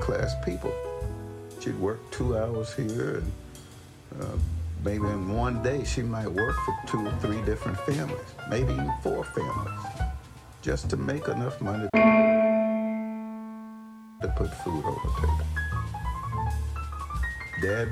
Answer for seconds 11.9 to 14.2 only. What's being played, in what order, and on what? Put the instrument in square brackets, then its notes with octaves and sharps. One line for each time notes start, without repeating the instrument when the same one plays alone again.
[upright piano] A3 C7 D7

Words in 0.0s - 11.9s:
class people. She'd work two hours here and uh, maybe in one day she might work for two or three different families, maybe even four families, just to make enough money